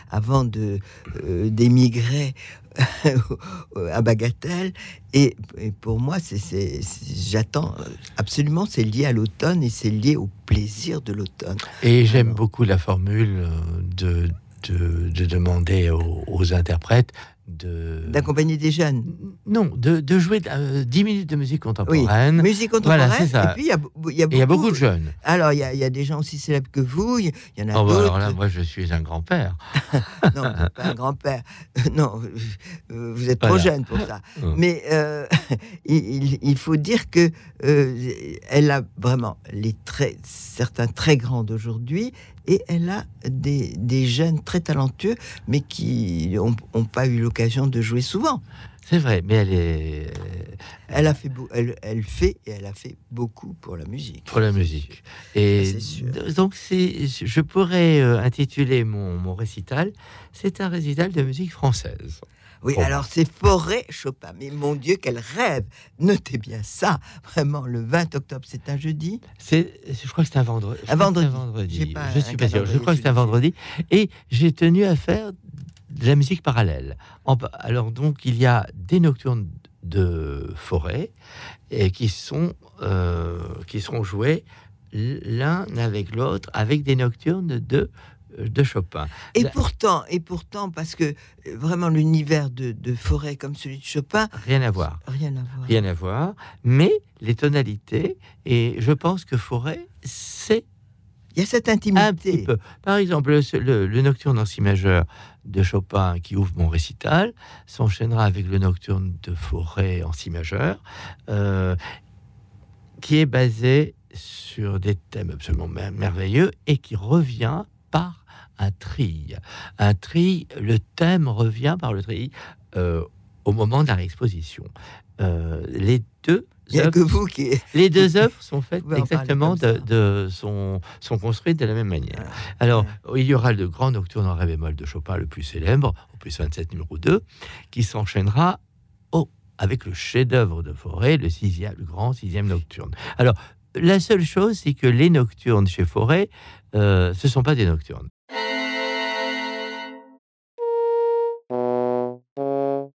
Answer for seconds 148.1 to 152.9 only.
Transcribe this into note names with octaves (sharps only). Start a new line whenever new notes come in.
A3 C4 E5 A#5 F#6 C7
A#4
B2
C#3